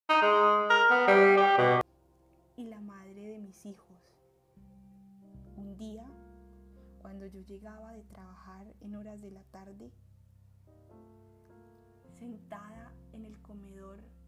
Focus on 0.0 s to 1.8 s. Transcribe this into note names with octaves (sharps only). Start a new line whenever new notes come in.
D#4
G#3
A#4
B3
G3
G4
B2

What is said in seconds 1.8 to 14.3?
y la madre de mis hijos. Un día, cuando yo llegaba de trabajar en horas de la tarde, sentada en el comedor,